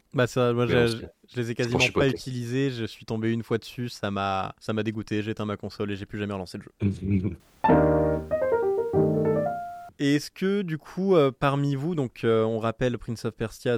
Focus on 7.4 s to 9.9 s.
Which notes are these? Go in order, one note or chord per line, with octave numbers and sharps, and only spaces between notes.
A5
D#2 D#3 A#3 D4 A#5
D#5
C5
A#4
G4
A#4
G2 D#3 A3 G4
A4
A4
D5
F5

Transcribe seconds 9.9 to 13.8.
Et est-ce que du coup euh, parmi vous, donc euh, on rappelle Prince of Persia